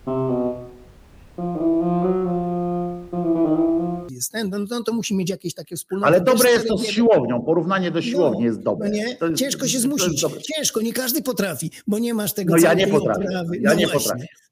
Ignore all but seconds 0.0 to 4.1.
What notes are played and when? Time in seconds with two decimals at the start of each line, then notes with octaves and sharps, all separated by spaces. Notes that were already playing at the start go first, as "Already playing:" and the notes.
0.07 C3
0.29 B2
1.38 F3
1.56 D#3
1.60 E3
1.81 F3
2.03 F#3
2.25 F3
3.13 F3
3.23 E3
3.35 E3
3.45 D#3
3.56 E3
3.78 F3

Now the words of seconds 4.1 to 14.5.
jest ten, no, no to musi mieć jakieś takie wspólne. Ale dobre jest to z siłownią, porównanie do siłowni no, jest dobre. No nie? Jest, ciężko się zmusić, ciężko, nie każdy potrafi, bo nie masz tego No ja nie potrafię, ja no nie właśnie. potrafię.